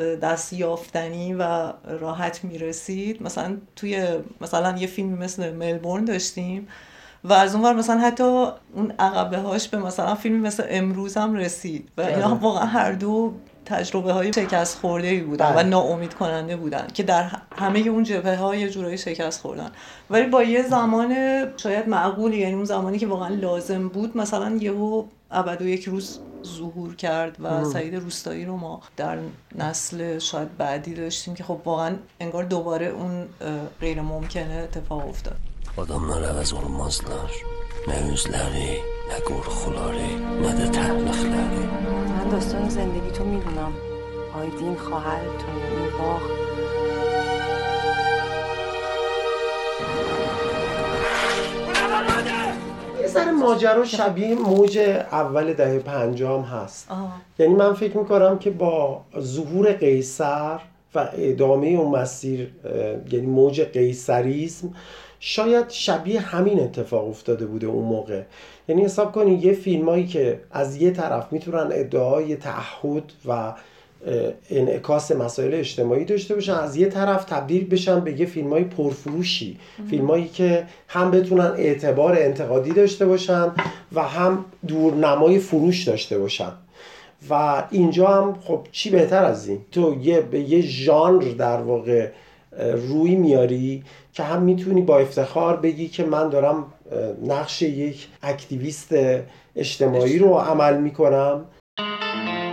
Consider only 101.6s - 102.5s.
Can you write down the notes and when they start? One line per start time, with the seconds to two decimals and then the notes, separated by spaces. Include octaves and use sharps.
101.79 G#3
102.02 A4
102.14 A2
102.27 F3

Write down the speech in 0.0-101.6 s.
دست یافتنی و راحت می‌رسید مثلا توی مثلا یه فیلم مثل ملبورن داشتیم و از اونور مثلا حتی اون عقبه هاش به مثلا فیلم مثل امروز هم رسید و اینا بله. واقعا هر دو تجربه های شکست خورده ای بودن و بله. ناامید کننده بودن که در همه اون جبهه های جورایی شکست خوردن ولی با یه زمان شاید معقولی یعنی اون زمانی که واقعا لازم بود مثلا یهو ابد و یک روز ظهور کرد و سعید روستایی رو ما در نسل شاید بعدی داشتیم که خب واقعا انگار دوباره اون غیر ممکنه اتفاق افتاد. Adamlar əvəz olmazlar. Nə üzləri, nə qorxuları, nə də təhlükləri. من داستان زندگی تو می‌دونم. آیدین خواهر تو این باغ. ذره ماجرا شبیه موج اول دهه پنجام هست. آها. یعنی من فکر می‌کنم که با ظهور قیصر و ادامه اون مسیر یعنی موج قیصریسم شاید شبیه همین اتفاق افتاده بوده اون موقع. یعنی حساب کنید یه فیلمایی که از یه طرف می‌تونن ادعای تعهد و انعکاس مسائل اجتماعی داشته باشن. از یه طرف تبدیل بشن به یه فیلم های پرفروشی فیلمایی که هم بتونن اعتبار انتقادی داشته باشن و هم دورنمای فروش داشته باشن. و اینجا هم خب چی بهتر از این؟ تو یه به یه ژانر در واقع روی میاری که هم می‌تونی با افتخار بگی که من دارم نقش یک اکتیویست اجتماعی رو عمل می‌کنم.